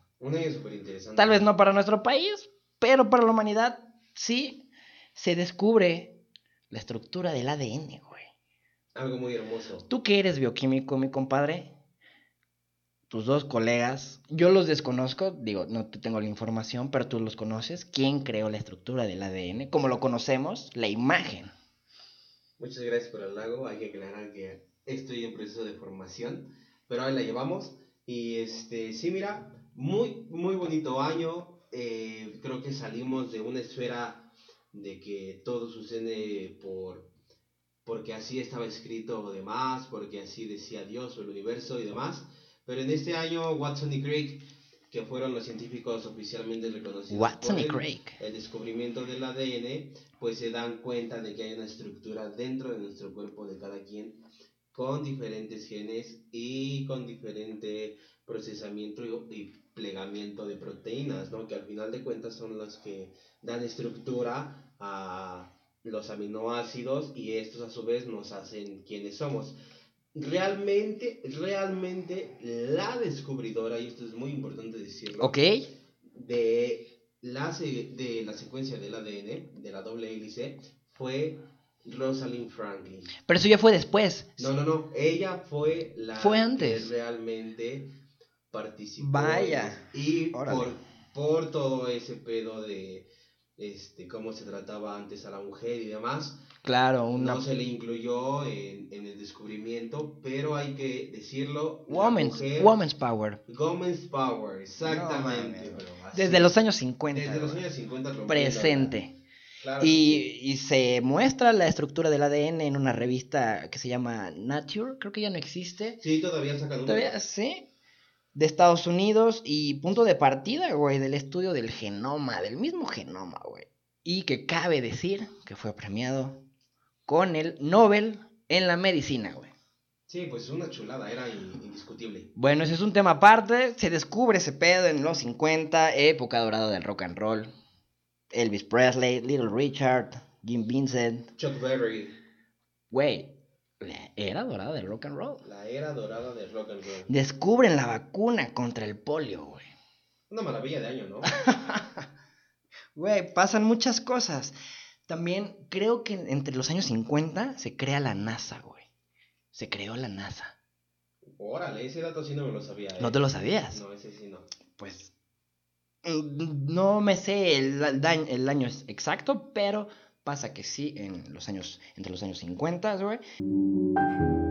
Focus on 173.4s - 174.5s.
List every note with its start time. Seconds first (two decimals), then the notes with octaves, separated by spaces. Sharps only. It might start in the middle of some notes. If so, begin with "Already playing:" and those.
Already playing: G2 F#3
173.50 G2
173.73 F#3
173.96 D3 G5 G6
174.19 E2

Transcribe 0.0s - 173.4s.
Un año súper interesante. Tal vez no para nuestro país, pero para la humanidad sí se descubre la estructura del ADN, güey. Algo muy hermoso. Tú que eres bioquímico, mi compadre, tus dos colegas, yo los desconozco, digo, no te tengo la información, pero tú los conoces. ¿Quién creó la estructura del ADN? Como lo conocemos, la imagen. Muchas gracias por el halago. Hay que aclarar que estoy en proceso de formación, pero ahí la llevamos. Y este, sí, mira, muy, muy bonito año. Eh, creo que salimos de una esfera de que todo sucede por porque así estaba escrito o demás, porque así decía Dios o el universo y demás. Pero en este año, Watson y Crick, que fueron los científicos oficialmente reconocidos Watson por y el- Crick. el descubrimiento del ADN, pues se dan cuenta de que hay una estructura dentro de nuestro cuerpo de cada quien con diferentes genes y con diferente procesamiento y, y plegamiento de proteínas, ¿no? Que al final de cuentas son las que dan estructura a los aminoácidos y estos a su vez nos hacen quienes somos. Realmente, realmente la descubridora, y esto es muy importante decirlo, de la, de la secuencia del ADN, de la doble hélice, fue Rosalind Franklin. Pero eso ya fue después. No, no, no, ella fue la Fue antes. que realmente participó. Vaya. Y por, por todo ese pedo de este cómo se trataba antes a la mujer y demás, Claro, una... no se le incluyó en, en el descubrimiento, pero hay que decirlo. mujer- woman's Power. Woman's Power, exactamente. No bro. Desde los años 50. Desde los años 50 rompiendo Presente. Claro. Y, y se muestra la estructura del ADN en una revista que se llama Nature, creo que ya no existe. Sí, todavía sacan uno. Todavía sí. De Estados Unidos y punto de partida, güey, del estudio del genoma, del mismo genoma, güey. Y que cabe decir que fue premiado con el Nobel en la medicina, güey. Sí, pues es una chulada, era in- indiscutible. Bueno, ese es un tema aparte. Se descubre ese pedo en los 50, época dorada del rock and roll. Elvis Presley, Little Richard, Jim Vincent. Chuck Berry, Güey, la era dorada del rock and roll. la era dorada del rock and roll. Descubren la vacuna contra el polio, güey. Una maravilla de año, ¿no? Güey, pasan muchas cosas. También creo que entre los años 50 se crea la NASA, güey. Se creó la NASA. Órale, ese dato sí no me lo sabía. ¿eh? ¿No te lo sabías? No, ese sí no. Pues no me sé el, año exacto, pero pasa que sí, en los años, entre los años 50, güey.